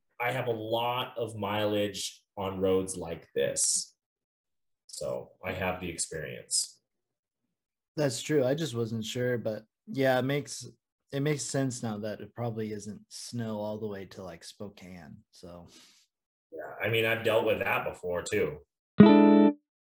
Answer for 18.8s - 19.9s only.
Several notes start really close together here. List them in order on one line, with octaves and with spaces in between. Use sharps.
G#3 E4 A4 D4